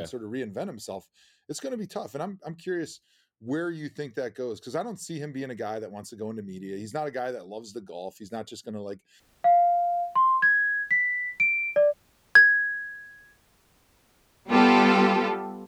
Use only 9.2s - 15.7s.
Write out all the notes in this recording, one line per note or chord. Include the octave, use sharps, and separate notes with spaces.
F5
C6
G#6
B6
D7
D5
G#6
G3 B3 F4 G4 A4